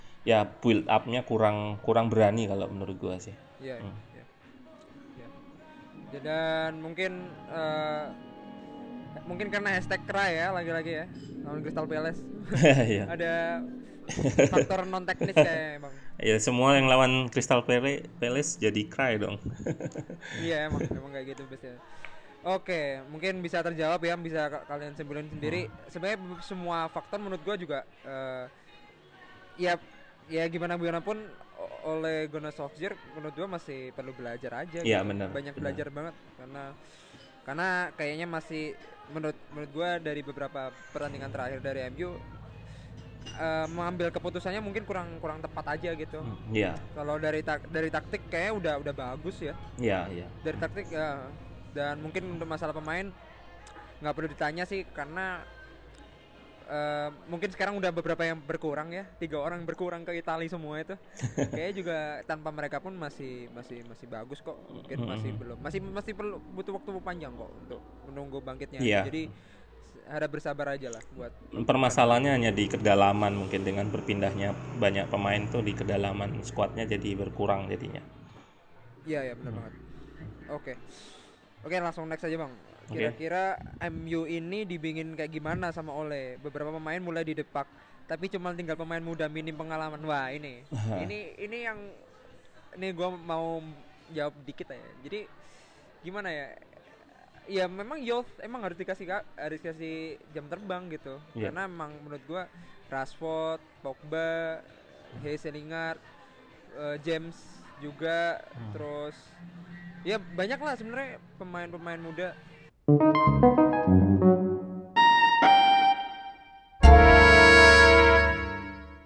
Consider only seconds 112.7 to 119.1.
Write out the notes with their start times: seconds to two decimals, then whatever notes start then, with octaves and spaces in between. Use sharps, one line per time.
112.88 D3
113.00 D#4
113.15 C6
113.27 C#2
113.43 B3
113.58 D#4
113.73 G#5
113.87 F#2
114.02 G2
114.22 F#3
114.97 A#5
115.42 G5
116.83 D2 G2 E4 A4 A#4 C#5 F5